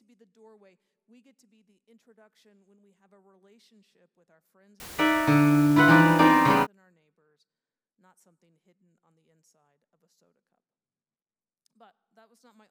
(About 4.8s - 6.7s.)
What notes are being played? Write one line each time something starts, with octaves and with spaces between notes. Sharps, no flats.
D#4 D5 E5 F#5
D3
E4 F4 B4 F#5
E3 F3 G3 D#4 D5
B3 C4 D#4 D5 D#5
C#3 G3 B3